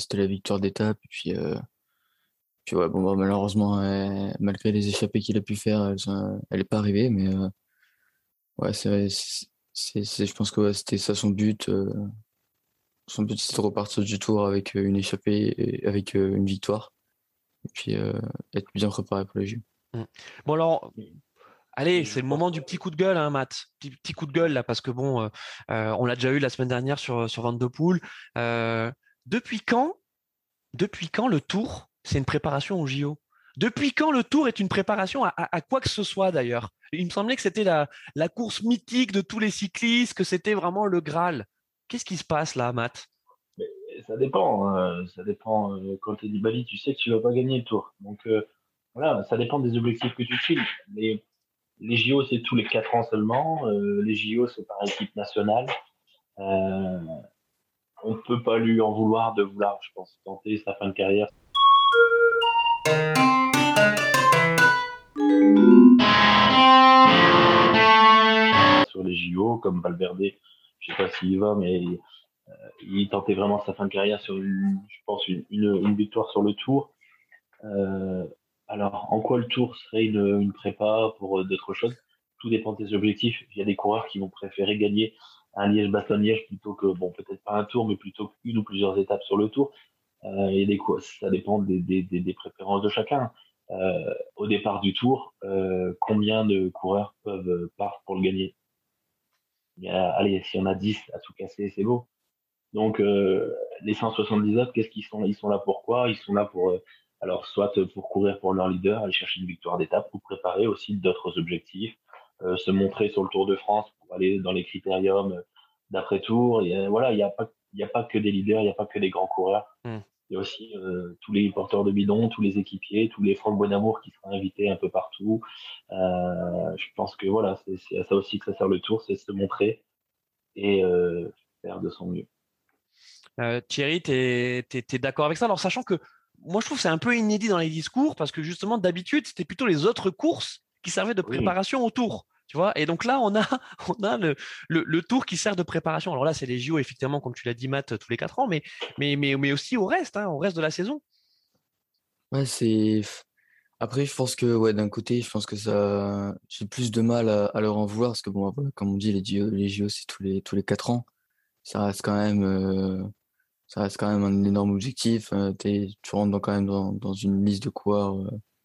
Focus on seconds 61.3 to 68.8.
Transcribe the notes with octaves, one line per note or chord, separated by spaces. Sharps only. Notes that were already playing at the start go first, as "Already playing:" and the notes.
C#6
A#4
A#5
D#3
C4
D4
G#3
D5
C5
E3
B4
D4 G#4 G#5
D4 G4 B4
G#3
G#3 A3 B3 F4 F#4
B3 C4
G#3 E4
C4
A2 F3
A3
G2 C#5